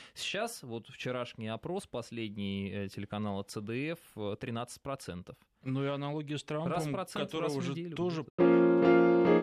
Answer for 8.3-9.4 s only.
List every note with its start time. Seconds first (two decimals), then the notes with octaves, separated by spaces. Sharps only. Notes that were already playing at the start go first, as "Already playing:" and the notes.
8.38 F3 A#3 C#4 F4
8.82 F3 A#3 C#4 F4
9.25 F3 A#3 D#4 G#4 C#5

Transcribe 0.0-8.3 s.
Сейчас, вот вчерашний опрос, последний э, телеканала ЦДФ, э, 13 процентов. Ну и аналогия с Трампом, которого уже неделю, тоже будет.